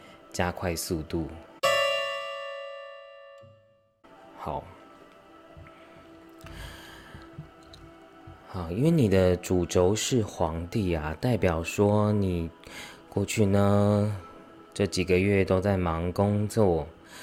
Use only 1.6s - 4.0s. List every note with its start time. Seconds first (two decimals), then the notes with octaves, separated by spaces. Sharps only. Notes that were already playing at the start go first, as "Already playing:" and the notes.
1.63 C#5 D5 E5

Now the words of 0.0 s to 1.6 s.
加快速度。